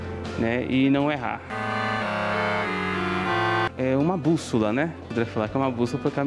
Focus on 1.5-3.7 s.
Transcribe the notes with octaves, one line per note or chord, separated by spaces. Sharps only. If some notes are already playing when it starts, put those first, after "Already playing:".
Already playing: A2 G#3 B3
D5
G#2 F3 G#3 C#5
A4
F#2 D3 F#3 G#4
F4
A2 F3 A3 F4